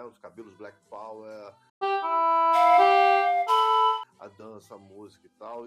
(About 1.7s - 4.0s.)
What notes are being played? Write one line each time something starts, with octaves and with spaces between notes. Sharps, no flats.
G4
E4
F5
G4
A4 B5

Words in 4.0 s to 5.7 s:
a dança, a música e tal.